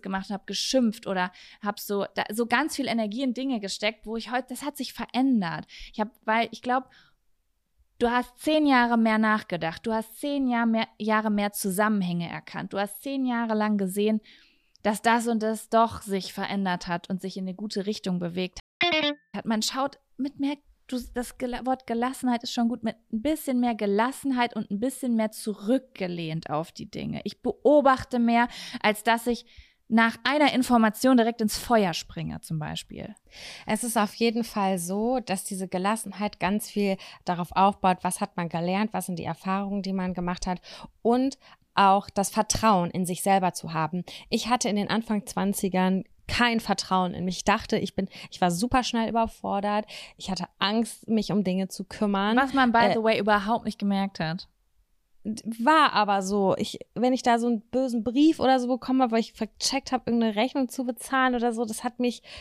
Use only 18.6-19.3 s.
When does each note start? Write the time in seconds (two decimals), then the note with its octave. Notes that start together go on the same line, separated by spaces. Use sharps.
18.82 F4
18.92 D#4
19.03 D4